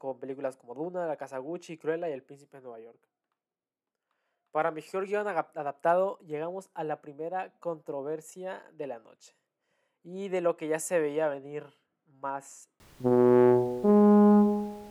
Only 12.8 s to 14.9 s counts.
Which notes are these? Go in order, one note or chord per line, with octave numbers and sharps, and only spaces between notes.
B2
G#3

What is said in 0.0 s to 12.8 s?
con películas como Duna, La Casa Gucci, Cruella y El Príncipe de Nueva York. Para mejor guion adaptado, llegamos a la primera controversia de la noche. Y de lo que ya se veía venir más